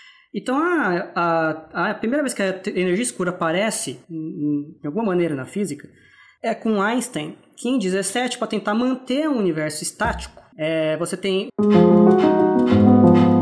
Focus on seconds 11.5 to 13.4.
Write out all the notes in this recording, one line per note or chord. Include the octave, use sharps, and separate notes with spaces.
G#3
F3
G#3
F#4
D#4
F#4
B3
G#2
B3
F3
F3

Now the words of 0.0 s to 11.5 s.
Então, a, a, a primeira vez que a energia escura aparece, em alguma maneira na física, é com Einstein, que em 17, para tentar manter um universo estático, é, você tem,